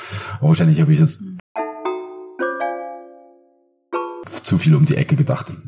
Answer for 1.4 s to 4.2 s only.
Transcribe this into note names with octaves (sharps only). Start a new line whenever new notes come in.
D#4 A4 E5 F#5 A5
F#4 G5 A#5 D#6
C#4 F4 C5 C#5 D6
D5 F5 G#5
F4 G#4 B4 A5 C#6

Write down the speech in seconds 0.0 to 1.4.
Aber wahrscheinlich habe ich jetzt